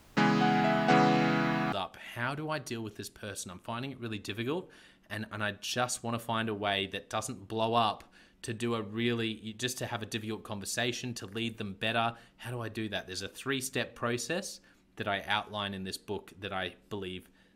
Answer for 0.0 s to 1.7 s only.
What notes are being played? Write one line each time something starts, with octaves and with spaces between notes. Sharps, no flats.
C#3 E3 G#3 B3 G#5
F#5
E5
C#3 E3 G#3 B3 F#5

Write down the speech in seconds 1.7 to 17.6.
up. How do I deal with this person? I'm finding it really difficult, and, and I just want to find a way that doesn't blow up to do a really just to have a difficult conversation to lead them better. How do i do that? There's a three step process that i outline in this book that i believe